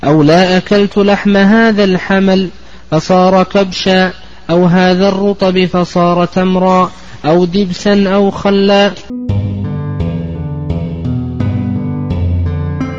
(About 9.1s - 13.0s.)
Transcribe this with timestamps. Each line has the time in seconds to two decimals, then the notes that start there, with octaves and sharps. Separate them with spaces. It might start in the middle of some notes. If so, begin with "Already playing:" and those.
Already playing: B3
9.29 G2
9.64 D3
10.00 E2
10.35 D3
10.69 E2
11.04 B2
11.40 G2 B3
11.75 D3
12.10 F2
12.46 D3
12.80 C4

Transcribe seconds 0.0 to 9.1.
أو لا أكلت لحم هذا الحمل فصار كبشا أو هذا الرطب فصار تمرا أو دبسا أو خلا